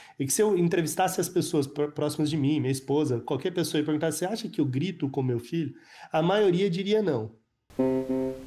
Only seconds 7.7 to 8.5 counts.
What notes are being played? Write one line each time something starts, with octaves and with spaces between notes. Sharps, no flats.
C3
C3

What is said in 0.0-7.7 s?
E que se eu entrevistasse as pessoas próximas de mim, minha esposa, qualquer pessoa, e perguntasse, você acha que eu grito com meu filho? A maioria diria não.